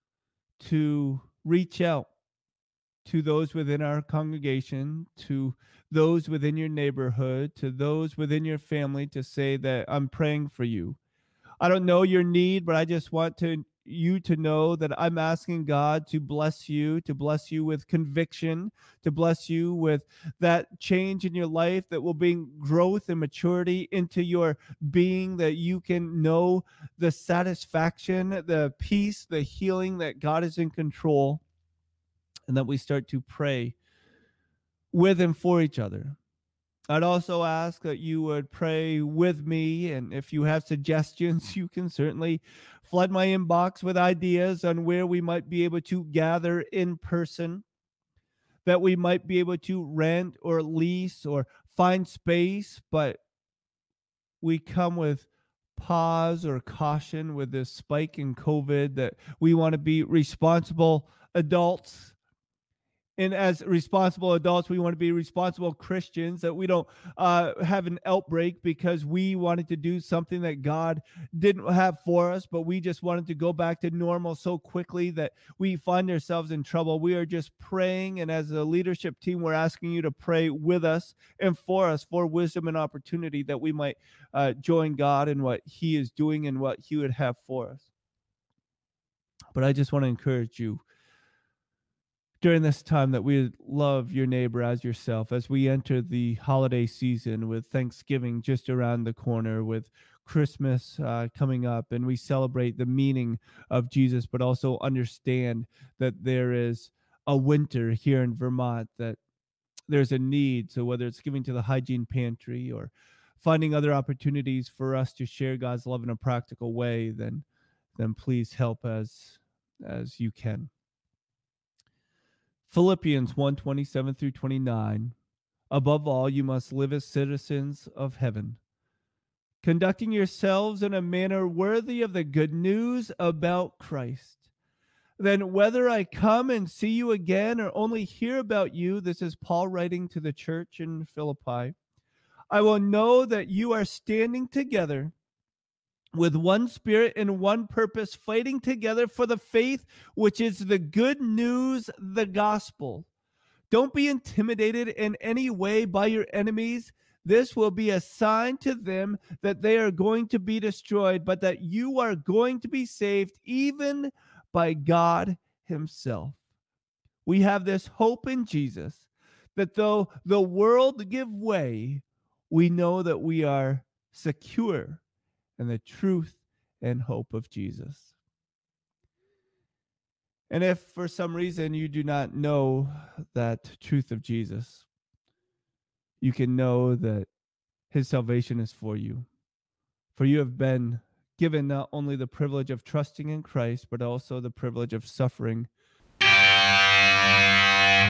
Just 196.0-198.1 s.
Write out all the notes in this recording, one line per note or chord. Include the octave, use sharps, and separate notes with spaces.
G2 G4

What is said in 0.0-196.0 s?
to reach out to those within our congregation, to those within your neighborhood, to those within your family to say that I'm praying for you. I don't know your need, but I just want to you to know that I'm asking God to bless you, to bless you with conviction, to bless you with that change in your life that will bring growth and maturity into your being, that you can know the satisfaction, the peace, the healing that God is in control, and that we start to pray with and for each other. I'd also ask that you would pray with me. And if you have suggestions, you can certainly flood my inbox with ideas on where we might be able to gather in person, that we might be able to rent or lease or find space. But we come with pause or caution with this spike in COVID that we want to be responsible adults and as responsible adults we want to be responsible christians that we don't uh, have an outbreak because we wanted to do something that god didn't have for us but we just wanted to go back to normal so quickly that we find ourselves in trouble. We are just praying and as a leadership team we're asking you to pray with us and for us for wisdom and opportunity that we might uh, join god in what he is doing and what he would have for us. But i just want to encourage you during this time that we love your neighbor as yourself as we enter the holiday season with Thanksgiving just around the corner, with Christmas uh, coming up, and we celebrate the meaning of Jesus, but also understand that there is a winter here in Vermont, that there's a need. So, whether it's giving to the hygiene pantry or finding other opportunities for us to share God's love in a practical way, then then please help as as you can. Philippians 1 27 through 29. Above all, you must live as citizens of heaven, conducting yourselves in a manner worthy of the good news about Christ. Then, whether I come and see you again or only hear about you, this is Paul writing to the church in Philippi, I will know that you are standing together with one spirit and one purpose, fighting together for the faith, which is the good news, the gospel. Don't be intimidated in any way by your enemies. This will be a sign to them that they are going to be destroyed, but that you are going to be saved even by God Himself. We have this hope in Jesus that though the world give way, we know that we are secure and the truth and hope of Jesus. And if for some reason you do not know that truth of Jesus, you can know that his salvation is for you. For you have been given not only the privilege of trusting in Christ, but also the privilege of suffering